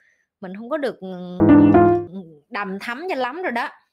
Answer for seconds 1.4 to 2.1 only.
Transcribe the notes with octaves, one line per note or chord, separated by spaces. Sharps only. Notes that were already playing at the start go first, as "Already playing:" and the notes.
Already playing: G#2 E3
D4
F4